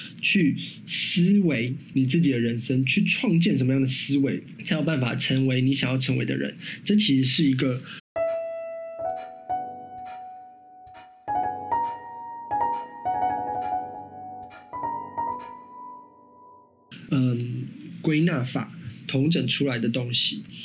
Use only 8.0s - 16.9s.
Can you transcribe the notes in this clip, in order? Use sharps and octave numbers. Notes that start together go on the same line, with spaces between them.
E5
E5
F#5
F#5
G#5
F#5
G#5
A#5
G#5
A#5
F#5
G#5
F#5
G#5
F#5
G#5
F#5
G#5
F#5
G#5
B5
A#5
A#5
B5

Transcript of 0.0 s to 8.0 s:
去思维你自己的人生？去创建什么样的思维，才有办法成为你想要成为的人？这其实是一个